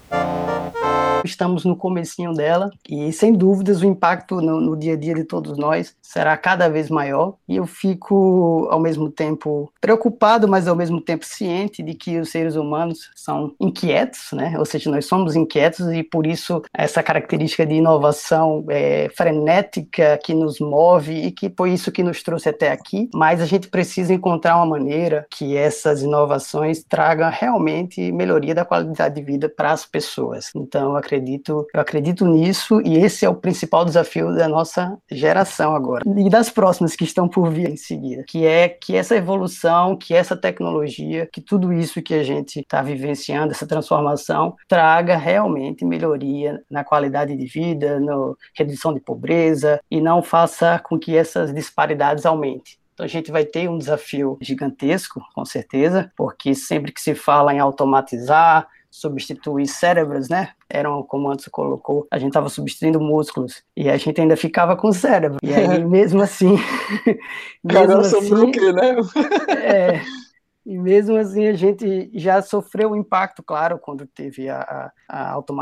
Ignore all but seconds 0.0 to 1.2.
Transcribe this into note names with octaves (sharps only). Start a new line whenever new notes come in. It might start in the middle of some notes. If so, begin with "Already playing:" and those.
F2 D3 F3 D5 F5
A#4 D5
A#4
F2 D3 F3 A4 C5